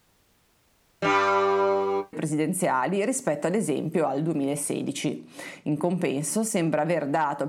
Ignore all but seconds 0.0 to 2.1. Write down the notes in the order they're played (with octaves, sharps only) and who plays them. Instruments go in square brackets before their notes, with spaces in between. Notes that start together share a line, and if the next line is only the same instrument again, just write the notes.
[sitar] G2 G3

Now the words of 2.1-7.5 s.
presidenziali rispetto ad esempio al 2016. In compenso sembra aver dato